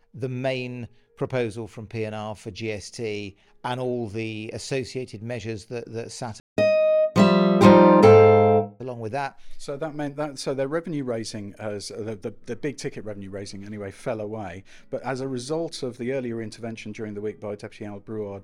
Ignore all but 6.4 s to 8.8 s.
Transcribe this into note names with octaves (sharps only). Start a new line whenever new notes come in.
D#5
F3 G3 E5
F3 G3 D#4 F4 G4
G#2 A4 F5 G5